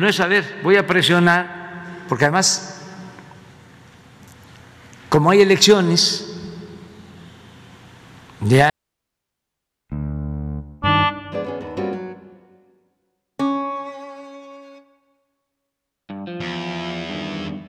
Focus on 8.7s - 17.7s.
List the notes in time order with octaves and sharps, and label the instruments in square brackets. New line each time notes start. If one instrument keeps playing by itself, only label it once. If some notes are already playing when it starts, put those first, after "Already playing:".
[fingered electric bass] D2
[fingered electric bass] G2 D#3 [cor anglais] D4
[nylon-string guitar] F3 G#3 B3 D4 G#4 D5
B3 C#4 G#4
D#2 B3
G3 A#3 C4 C#4 F4 F#4
F#3
[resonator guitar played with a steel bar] C#4
[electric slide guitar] G2
F3
[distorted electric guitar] E2
[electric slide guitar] G2 D#3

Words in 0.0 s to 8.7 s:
no es a ver, voy a presionar, porque además, como hay elecciones, ya